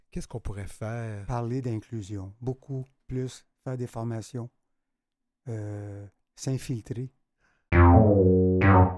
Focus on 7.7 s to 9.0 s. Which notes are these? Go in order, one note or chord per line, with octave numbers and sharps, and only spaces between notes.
F2
A2
G#2
G2
F#2
G2
F#2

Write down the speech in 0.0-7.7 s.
Qu'est-ce qu'on pourrait faire? Parler d'inclusion, beaucoup plus, faire des formations, euh, s'infiltrer,